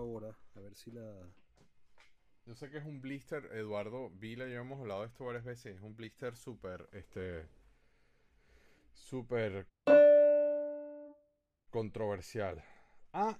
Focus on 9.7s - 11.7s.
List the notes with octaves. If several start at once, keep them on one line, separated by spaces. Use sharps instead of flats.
D4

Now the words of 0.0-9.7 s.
ahora. A ver si la. Yo sé que es un blister, Eduardo Vila, ya hemos hablado de esto varias veces, es un blister súper, este, súper